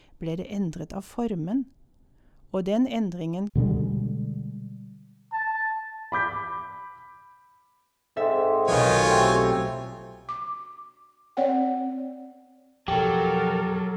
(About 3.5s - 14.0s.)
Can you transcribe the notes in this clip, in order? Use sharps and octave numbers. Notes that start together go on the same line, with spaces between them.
B2 D3 G3 G#3
A5
B5 D6 G6 B6
G#2 C4 A4 E5
B1 D#3 F#3 F4 B4 C#5 G#5
A3 C4 G4
D6
C4 C#5 D5 F#5 G5
F2 B2 F3 F#3 G4 A4 A#4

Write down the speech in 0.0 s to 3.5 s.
ble det endret av formen, og den endringen